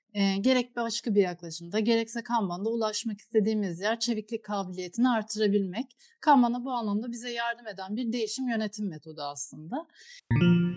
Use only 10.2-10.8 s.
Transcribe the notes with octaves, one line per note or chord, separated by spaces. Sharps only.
A#2
D3
F3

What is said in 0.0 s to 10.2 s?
E, gerek başka bir yaklaşımda gerekse Kanban'da ulaşmak istediğimiz yer çeviklik kabiliyetini artırabilmek. Kanban'a bu anlamda bize yardım eden bir değişim yönetim metodu aslında.